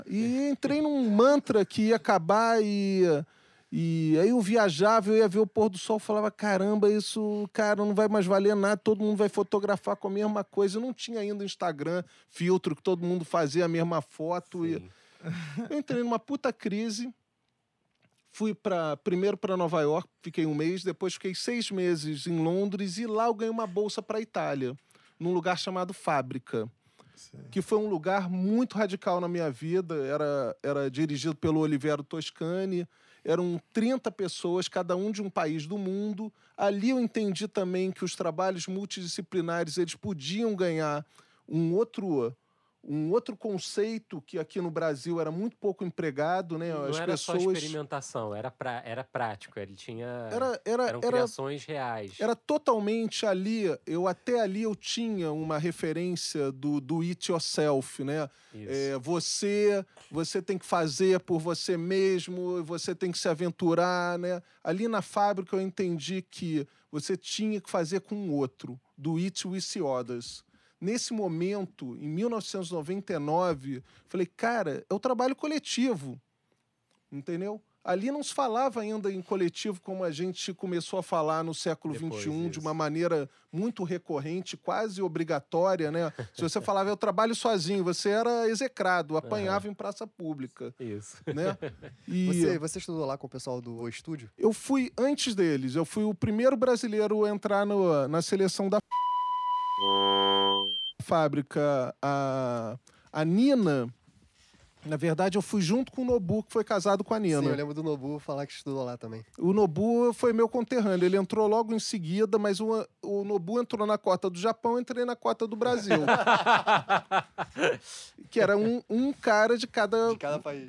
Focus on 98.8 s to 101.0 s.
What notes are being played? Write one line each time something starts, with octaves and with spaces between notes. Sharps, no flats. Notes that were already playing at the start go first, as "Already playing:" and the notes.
B5
G2 G7